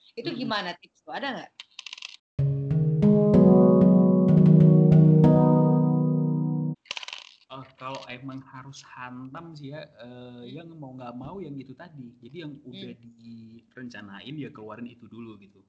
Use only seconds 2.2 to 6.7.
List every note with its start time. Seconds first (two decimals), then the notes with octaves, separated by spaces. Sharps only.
2.39 C#3
2.71 D#3
3.02 G#3
3.34 F#3 B3
3.81 F#3
4.28 D#3
4.37 F#3
4.46 D#3
4.60 D#3
4.92 D#3
5.24 B3 D#4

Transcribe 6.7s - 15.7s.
Oh, kalau emang harus hantam sih ya, eh, yang mau nggak mau yang itu tadi. Jadi yang udah direncanain ya keluarin itu dulu gitu.